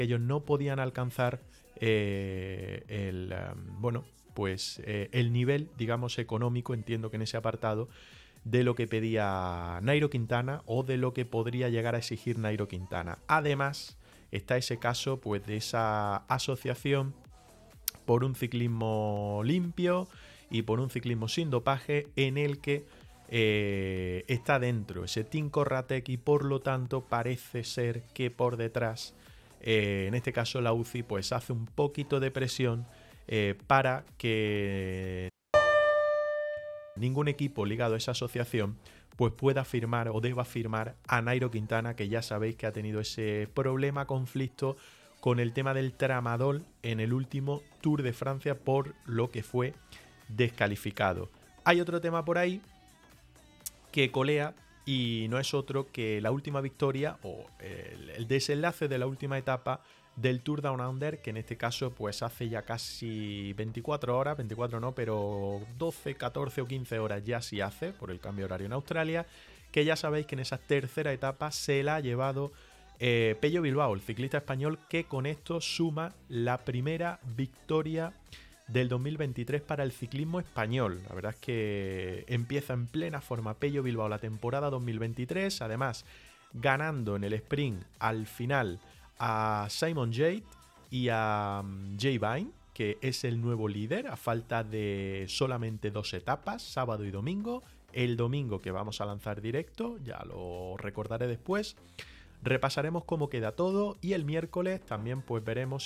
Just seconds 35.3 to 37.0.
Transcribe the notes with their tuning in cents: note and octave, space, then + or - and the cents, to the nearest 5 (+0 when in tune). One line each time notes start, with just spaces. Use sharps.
D5 +20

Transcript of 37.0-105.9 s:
ningún equipo ligado a esa asociación pues pueda firmar o deba firmar a Nairo Quintana, que ya sabéis que ha tenido ese problema, conflicto con el tema del tramadol en el último Tour de Francia, por lo que fue descalificado. Hay otro tema por ahí que colea y no es otro que la última victoria o el, desenlace de la última etapa del Tour Down Under, que en este caso pues hace ya casi 24 horas, 24 no, pero 12, 14 o 15 horas ya sí hace por el cambio horario en Australia, que ya sabéis que en esa tercera etapa se la ha llevado eh, Pello Bilbao, el ciclista español que con esto suma la primera victoria del 2023 para el ciclismo español. La verdad es que empieza en plena forma Pello Bilbao la temporada 2023, además ganando en el sprint al final a Simon Jade y a mm, Jay Vine, que es el nuevo líder, a falta de solamente dos etapas, sábado y domingo. El domingo que vamos a lanzar directo, ya lo recordaré después. Repasaremos cómo queda todo y el miércoles también pues veremos